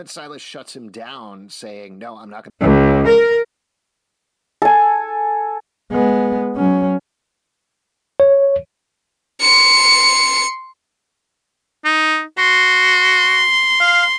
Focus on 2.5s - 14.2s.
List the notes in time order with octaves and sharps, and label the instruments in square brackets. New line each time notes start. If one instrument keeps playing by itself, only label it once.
[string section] C#2
A#4
[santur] A4 G#5
[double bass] G#3 B3
F#3 C#4
[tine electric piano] C#5
[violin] C6 C#7
[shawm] D#4
[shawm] F#4 [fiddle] C6
[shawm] F5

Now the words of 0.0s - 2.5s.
then Silas shuts him down, saying, "No, I'm not going